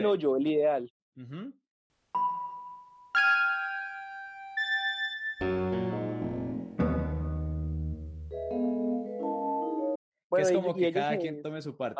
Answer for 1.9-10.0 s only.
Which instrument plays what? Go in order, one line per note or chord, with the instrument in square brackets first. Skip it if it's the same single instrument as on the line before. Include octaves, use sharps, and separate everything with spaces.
[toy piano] B5
[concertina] G5 [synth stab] F6 G#6 D#7
[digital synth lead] A6
[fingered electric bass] F#2 [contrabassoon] F#3
[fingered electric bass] A#2
[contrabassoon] G#2
F1
[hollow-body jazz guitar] D#2 B3
[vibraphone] G#4 B4 D#5 E5
G#3 B3 G#4 A4 D#5 F5
G#3 B4
C#4 E4 A#4 D#5 F5 A5
D#4 G#4
C#5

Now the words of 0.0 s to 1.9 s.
del hoyo, el ideal. Bueno,